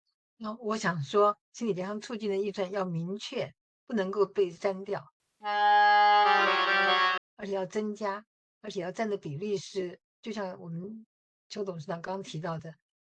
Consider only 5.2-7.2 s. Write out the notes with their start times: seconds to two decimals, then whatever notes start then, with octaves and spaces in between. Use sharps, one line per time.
5.43 G#3 G#4
6.25 G3 G4
6.38 F4
6.45 F#3 F#4
6.66 G3 G4
6.86 F#3 F#4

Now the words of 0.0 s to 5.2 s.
那我想说，心理健康促进的预算要明确，不能够被删掉，